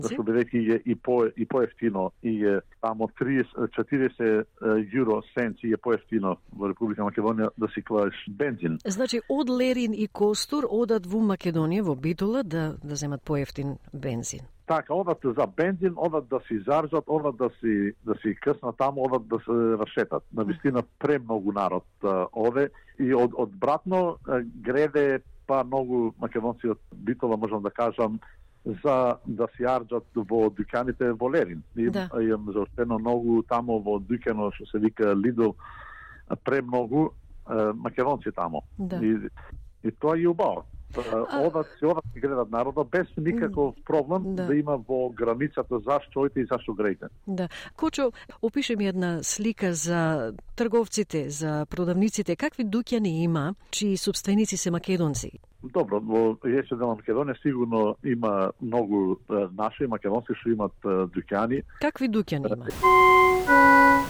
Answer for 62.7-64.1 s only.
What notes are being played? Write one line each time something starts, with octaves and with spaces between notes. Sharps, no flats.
F#4 C6
C#4 B4